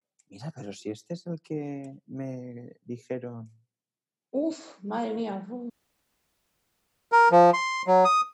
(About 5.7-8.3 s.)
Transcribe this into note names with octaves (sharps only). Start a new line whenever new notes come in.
A#4
F3
C6
F#3
D#6